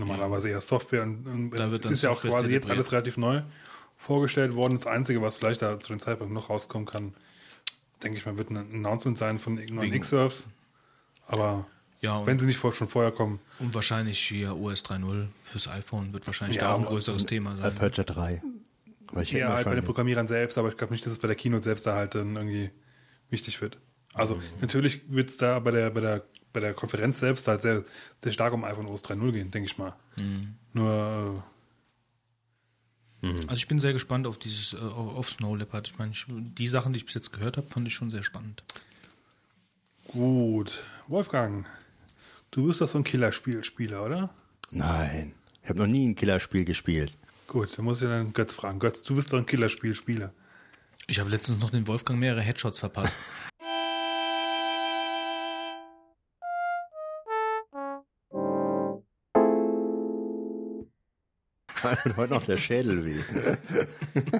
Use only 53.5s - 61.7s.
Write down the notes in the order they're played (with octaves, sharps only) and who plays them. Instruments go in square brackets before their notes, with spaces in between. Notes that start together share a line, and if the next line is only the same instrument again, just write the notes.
[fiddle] E4 G5
[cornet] F5
D#5
A4
C#4
[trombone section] A2 D3 G3 C#4 D#4 C5
[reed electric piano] A3 C4 E4 F4 G#4 A4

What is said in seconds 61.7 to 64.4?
Und heute noch der Schädel weh.